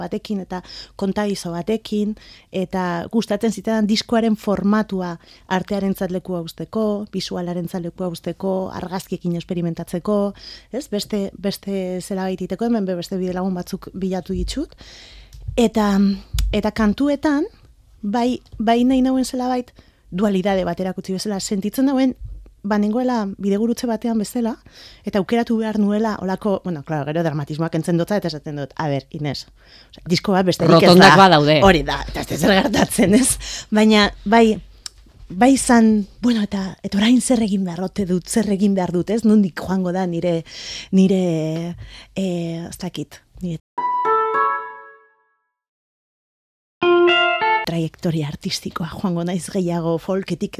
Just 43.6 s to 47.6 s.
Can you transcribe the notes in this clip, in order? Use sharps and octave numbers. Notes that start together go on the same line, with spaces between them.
B5
A4
C#5
F4
E5 F5
A4